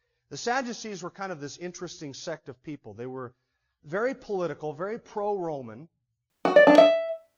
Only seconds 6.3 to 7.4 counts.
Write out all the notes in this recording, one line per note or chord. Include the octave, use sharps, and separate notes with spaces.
F#4
D5
D4
E5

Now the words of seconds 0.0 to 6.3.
The Sadducees were kind of this interesting sect of people. They were very political, very pro-Roman,